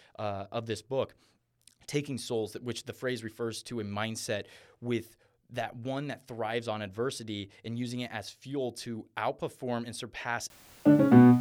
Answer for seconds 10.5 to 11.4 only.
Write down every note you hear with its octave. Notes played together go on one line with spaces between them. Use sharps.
D3 D4
C#3 C#4
B2 B3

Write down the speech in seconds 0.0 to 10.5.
uh, of this book taking souls which the phrase refers to a mindset with that one that thrives on adversity and using it as fuel to outperform and surpass